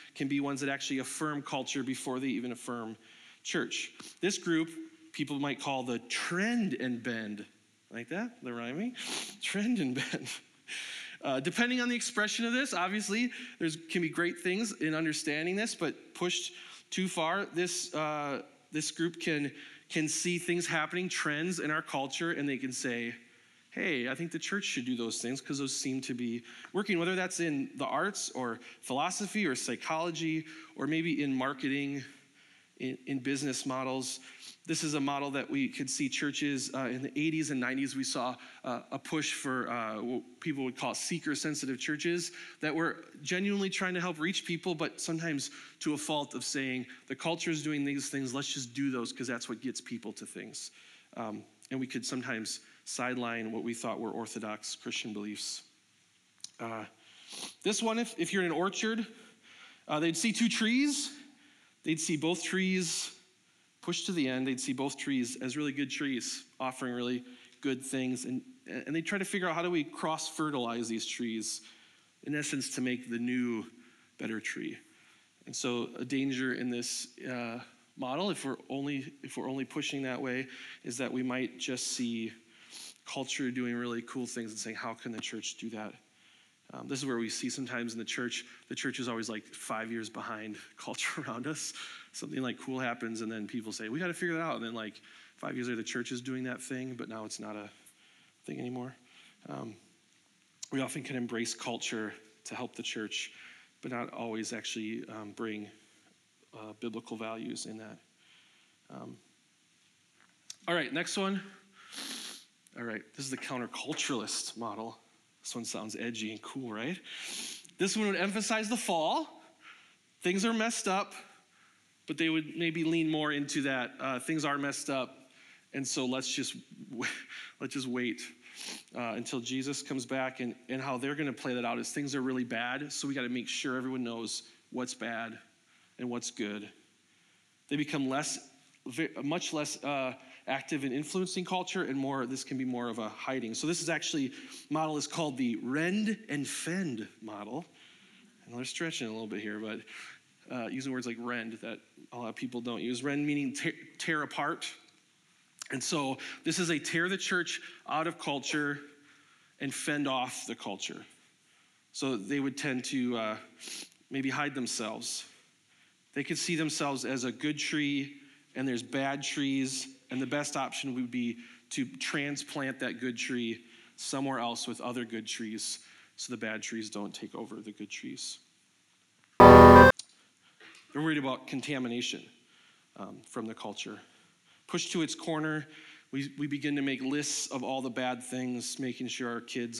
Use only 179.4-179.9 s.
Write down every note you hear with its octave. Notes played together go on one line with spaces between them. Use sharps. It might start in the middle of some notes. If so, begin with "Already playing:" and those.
Already playing: E2 B2 G3 B3
C5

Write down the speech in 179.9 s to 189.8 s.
They're worried about contamination um, from the culture. Pushed to its corner, we, we begin to make lists of all the bad things, making sure our kids